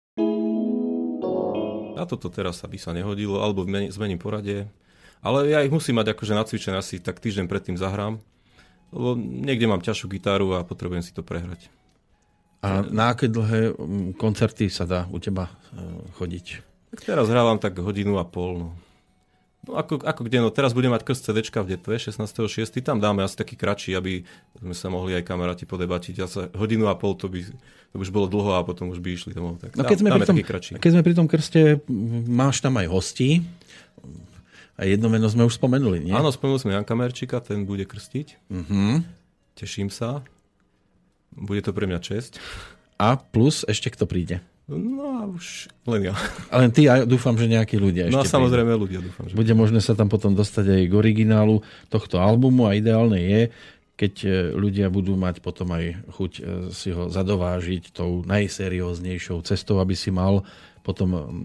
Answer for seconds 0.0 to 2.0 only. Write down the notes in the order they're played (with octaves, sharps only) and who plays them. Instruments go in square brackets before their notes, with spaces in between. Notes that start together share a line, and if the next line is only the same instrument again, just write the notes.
[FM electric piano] A3 E4 G#4
[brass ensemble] B3 D#4
[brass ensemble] F#1 D2 G#2 [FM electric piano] F#4 A#4 C#5
[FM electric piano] E4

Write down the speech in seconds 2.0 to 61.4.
a toto teraz by sa nehodilo, alebo zmením poradie. Ale ja ich musím mať akože nacvičené, asi tak týždeň predtým zahrám, lebo niekde mám ťažšiu gitaru a potrebujem si to prehrať. A na aké dlhé mm, koncerty sa dá u teba e, chodiť? Tak teraz hrávam tak hodinu a pol. No. No ako, ako kde, no teraz budeme mať krst CD v Detve 16.6. Tam dáme asi taký kratší, aby sme sa mohli aj kamaráti podebatiť. Zase hodinu a pol to by, to už bolo dlho a potom už by išli domov. Tak no, keď, sme pri tom, keď sme pri tom krste, máš tam aj hostí. A jedno meno sme už spomenuli, nie? Áno, spomenuli sme Janka Merčika, ten bude krstiť. Uh-huh. Teším sa. Bude to pre mňa česť. A plus ešte kto príde? No a už len ja. A len ty a dúfam, že nejakí ľudia no ešte No samozrejme prídu. ľudia dúfam. Že Bude možné sa tam potom dostať aj k originálu tohto albumu a ideálne je, keď e, ľudia budú mať potom aj chuť e, si ho zadovážiť tou najserióznejšou cestou, aby si mal potom